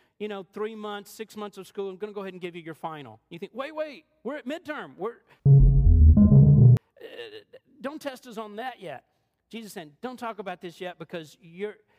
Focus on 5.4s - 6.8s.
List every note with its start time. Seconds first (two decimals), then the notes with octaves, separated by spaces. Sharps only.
5.46 C#3
5.60 F#1
5.86 E2
6.01 D#2
6.17 G#3
6.31 C#3
6.43 D3
6.58 B2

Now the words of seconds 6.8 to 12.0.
uh, don't test us on that yet. Jesus said, don't talk about this yet because you're,